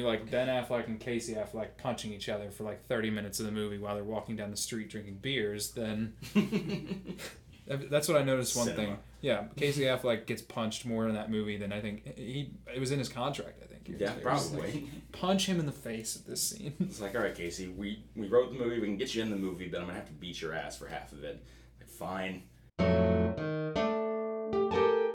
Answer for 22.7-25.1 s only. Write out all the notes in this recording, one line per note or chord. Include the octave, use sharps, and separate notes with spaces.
F2 A2 F#3 A3 C#5
D#3
A3 D4
G4
G4 A4 A#4 G#5 A5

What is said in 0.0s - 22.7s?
like Ben Affleck and Casey Affleck punching each other for like 30 minutes of the movie while they're walking down the street drinking beers, then that's what I noticed one Cinema. thing. Yeah, Casey Affleck gets punched more in that movie than I think he it was in his contract, I think. Yeah, was like, probably. punch him in the face at this scene. It's like, all right, Casey, we we wrote the movie. We can get you in the movie, but I'm gonna have to beat your ass for half of it. Like, fine.